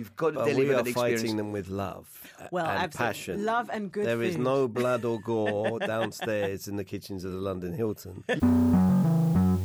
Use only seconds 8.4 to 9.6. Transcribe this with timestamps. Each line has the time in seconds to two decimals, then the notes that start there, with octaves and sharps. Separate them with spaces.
8.42 F#2 B3
8.73 F#3
8.89 C#3
9.04 E3
9.35 F#2 F#3